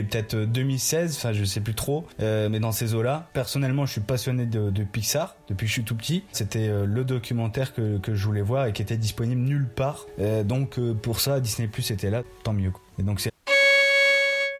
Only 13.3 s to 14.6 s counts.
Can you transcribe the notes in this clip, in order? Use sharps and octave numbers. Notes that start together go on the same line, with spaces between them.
C#5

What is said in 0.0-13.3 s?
peut-être euh, 2016. Enfin, je sais plus trop. Euh, mais dans ces eaux-là. Personnellement, je suis passionné de, Pixar depuis que je suis tout petit. C'était euh, le documentaire que, je voulais voir et qui était disponible nulle part. Euh, donc, euh, pour ça, Disney Plus était là. Tant mieux. Et donc, c'est